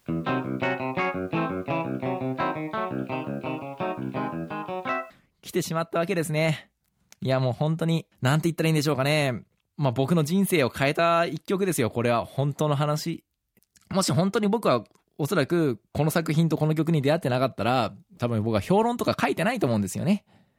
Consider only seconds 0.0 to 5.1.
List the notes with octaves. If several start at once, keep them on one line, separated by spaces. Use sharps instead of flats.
E2
C3 D#3 F#3 C4
C2
C3 F#3 C#4 F#4
C3
F#3 C#4 G#4 C#5
F#2
E3 A3 C4
F#2
C#3 E3
C2
C3 F#3
C3
D#3 F#3 C4 E4
D#3
F#3 A3
C2
C3 D#3
C#2
C3 D#3
C#3
F#3 A3 D#4
C2
C3 D#3 G#3 C4
E2
D#3 G#3
F#3
C4 F#4 C#5 E5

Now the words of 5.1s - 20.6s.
来てしまったわけですね。いやもう本当に、なんて言ったらいいんでしょうかね。まあ僕の人生を変えた一曲ですよ。これは本当の話。もし本当に僕はおそらくこの作品とこの曲に出会ってなかったら、多分僕は評論とか書いてないと思うんですよね。